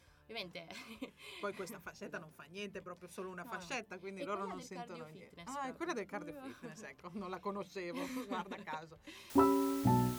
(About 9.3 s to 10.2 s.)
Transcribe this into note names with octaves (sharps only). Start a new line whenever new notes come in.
C#4 G4 B5 E6
B1 A5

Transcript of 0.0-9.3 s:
Ovviamente Poi questa fascetta non fa niente, è proprio solo una No. fascetta, quindi È loro non sentono niente. fitness Ah, è quella del cardio fitness, ecco, non la conoscevo, guarda caso.